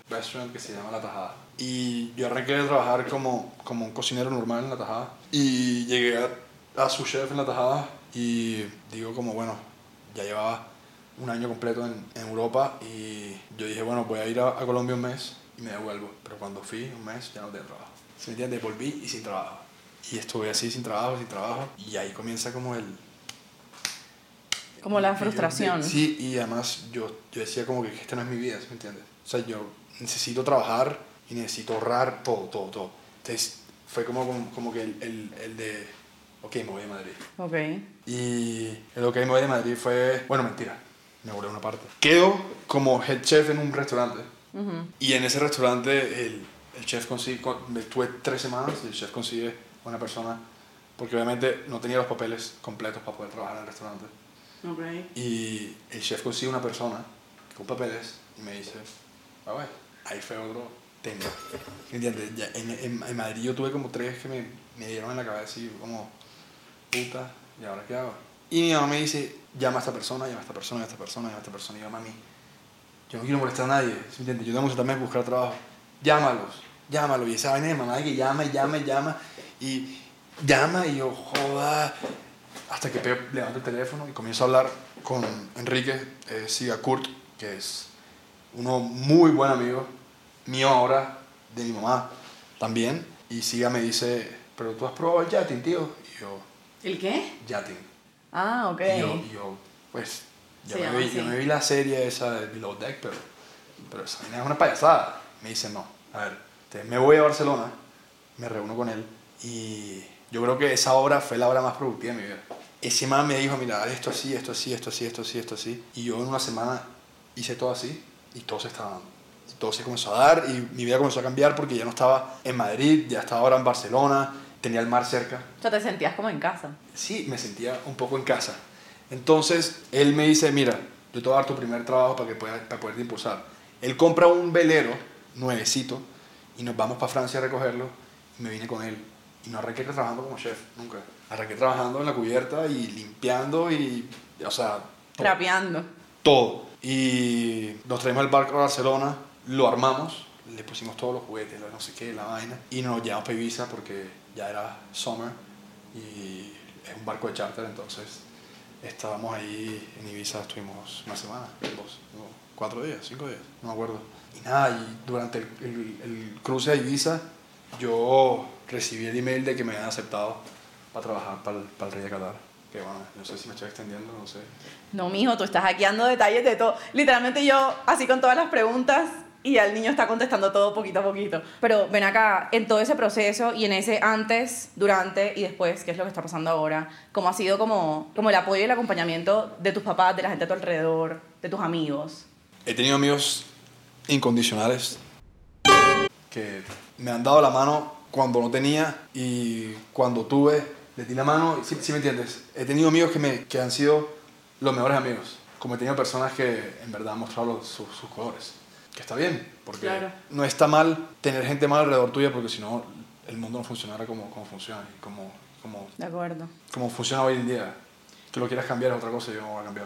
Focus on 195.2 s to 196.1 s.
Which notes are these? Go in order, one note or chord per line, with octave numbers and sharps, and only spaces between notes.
G4 C#5 G5